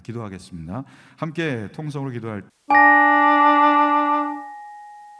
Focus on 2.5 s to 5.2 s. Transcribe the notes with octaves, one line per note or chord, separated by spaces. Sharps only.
D4 G#5 A#6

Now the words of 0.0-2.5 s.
기도하겠습니다. 함께 통성으로 기도할